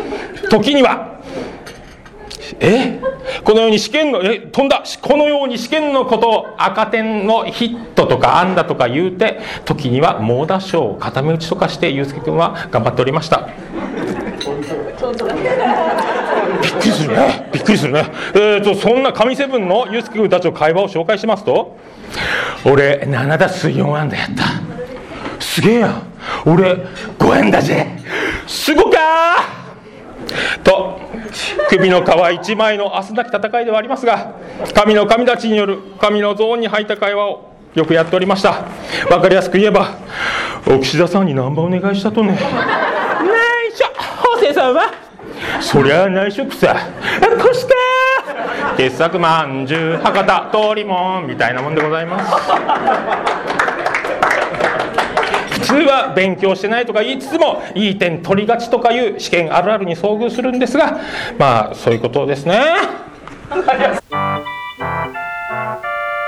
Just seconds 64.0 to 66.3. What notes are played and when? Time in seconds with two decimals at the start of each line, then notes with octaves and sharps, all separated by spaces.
64.12 G2 D3 G3 B5 D6
64.45 B5 D6
64.80 F2 C3 E3 G5 B5
65.14 F5 A5
65.49 B2 A3
65.83 D5 F5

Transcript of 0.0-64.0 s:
時にはえ？このように試験のえ？飛んだ。このように試験のことを赤点のヒットとか安打とか言うて時には猛打賞を固め打ちとかして祐介君は頑張っておりましたぴっくりするねびっくりするねえーとそんな神セブンのユースケ君たちの会話を紹介しますと 俺7打数4安打やった。すげえや 俺5円だぜ。すごかと首の皮一枚の明日なき戦いではありますが神の神たちによる神のゾーンに入った会話をよくやっておりました。わかりやすく言えば奥田さんにナンバーお願いしたとね。内緒法政さんは？そりゃ内職さ。こして！傑作まんじゅう博多通りもんみたいなもんでございます。普通は勉強してないとか言いつつもいい点取りがちとかいう試験あるあるに遭遇するんですがまあそういうことですね。